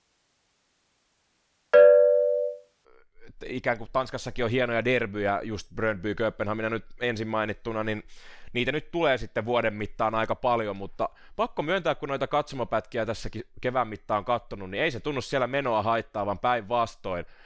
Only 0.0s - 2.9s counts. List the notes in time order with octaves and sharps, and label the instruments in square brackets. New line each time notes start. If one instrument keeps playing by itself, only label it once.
[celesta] B4 D5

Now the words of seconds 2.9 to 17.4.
että ikään kuin Tanskassakin on hienoja derbyjä, just Brøndby, Kööpenhamina nyt ensin mainittuna, niin niitä nyt tulee sitten vuoden mittaan aika paljon, mutta pakko myöntää, kun noita katsomapätkiä tässäkin kevään mittaan kattonut, niin ei se tunnu siellä menoa haittaavan päinvastoin.